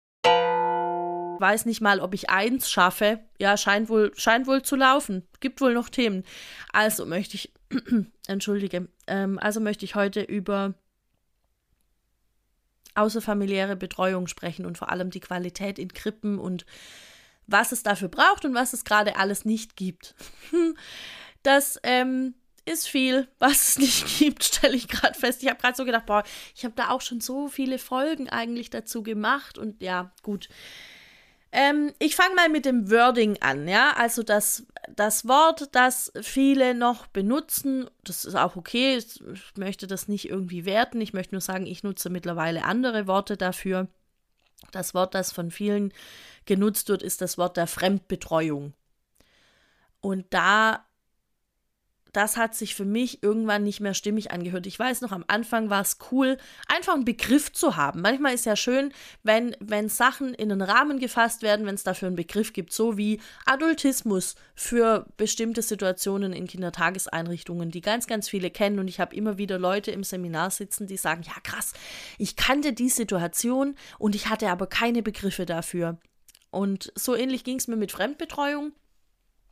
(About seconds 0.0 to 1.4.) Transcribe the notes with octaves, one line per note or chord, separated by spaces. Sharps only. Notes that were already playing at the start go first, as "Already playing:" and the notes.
F3 B4 A#5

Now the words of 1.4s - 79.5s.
weiß nicht mal, ob ich eins schaffe. Ja, scheint wohl, scheint wohl zu laufen. Gibt wohl noch Themen. Also möchte ich, entschuldige, ähm, also möchte ich heute über außerfamiliäre Betreuung sprechen und vor allem die Qualität in Krippen und was es dafür braucht und was es gerade alles nicht gibt. Das ähm, ist viel, was es nicht gibt, stelle ich gerade fest. Ich habe gerade so gedacht, boah, ich habe da auch schon so viele Folgen eigentlich dazu gemacht und ja, gut. Ähm, ich fange mal mit dem Wording an, ja. Also das, das Wort, das viele noch benutzen, das ist auch okay. Ich möchte das nicht irgendwie werten. Ich möchte nur sagen, ich nutze mittlerweile andere Worte dafür. Das Wort, das von vielen genutzt wird, ist das Wort der Fremdbetreuung. Und da das hat sich für mich irgendwann nicht mehr stimmig angehört. Ich weiß noch, am Anfang war es cool, einfach einen Begriff zu haben. Manchmal ist ja schön, wenn, wenn Sachen in einen Rahmen gefasst werden, wenn es dafür einen Begriff gibt, so wie Adultismus für bestimmte Situationen in Kindertageseinrichtungen, die ganz, ganz viele kennen. Und ich habe immer wieder Leute im Seminar sitzen, die sagen, ja krass, ich kannte die Situation und ich hatte aber keine Begriffe dafür. Und so ähnlich ging es mir mit Fremdbetreuung